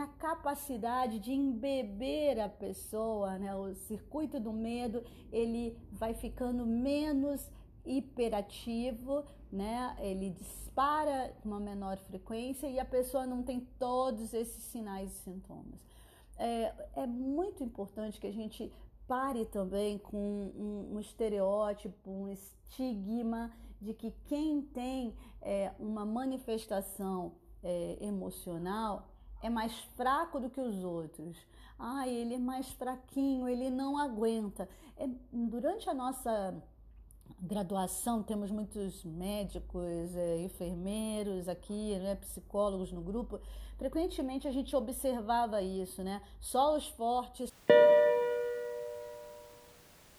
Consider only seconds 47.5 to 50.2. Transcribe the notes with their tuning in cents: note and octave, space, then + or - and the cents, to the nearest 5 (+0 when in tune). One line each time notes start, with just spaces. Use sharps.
B4 -40 D5 +20